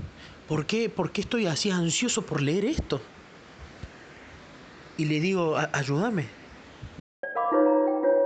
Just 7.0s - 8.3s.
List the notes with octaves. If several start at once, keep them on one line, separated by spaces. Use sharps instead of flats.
D5
A#4 D5 D#5 F5 B5 D6
D#4 F4 G4 B4 C#5 C#6
A#5
G5
D4 F4 B4 C#5